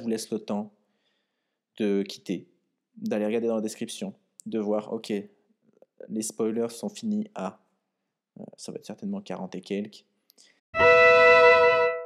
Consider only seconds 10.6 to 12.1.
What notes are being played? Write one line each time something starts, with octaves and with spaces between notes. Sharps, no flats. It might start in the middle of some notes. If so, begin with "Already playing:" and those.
B4 E5